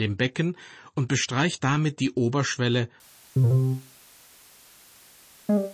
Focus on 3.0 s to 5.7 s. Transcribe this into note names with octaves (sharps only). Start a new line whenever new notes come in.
C3
A#2
C3
G#3
G3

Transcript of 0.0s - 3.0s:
dem Becken und bestreicht damit die Oberschwelle